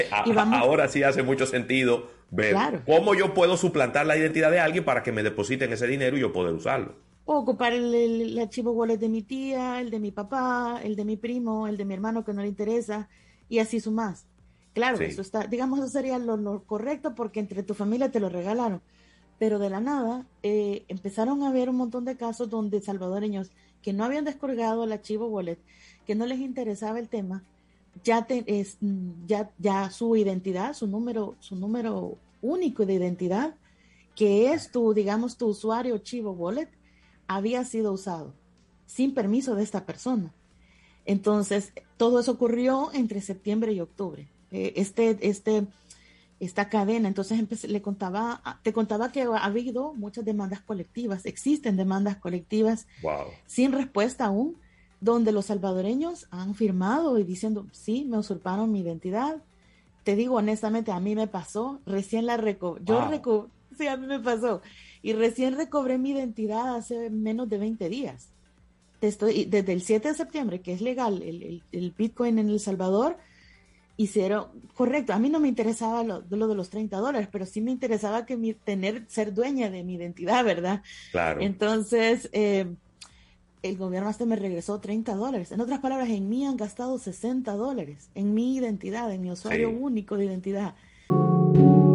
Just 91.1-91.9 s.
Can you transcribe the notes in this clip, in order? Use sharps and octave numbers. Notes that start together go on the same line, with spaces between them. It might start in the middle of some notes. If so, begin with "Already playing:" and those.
Already playing: D3 F3 G#3 F#4
D3 F#3 C#4 F#4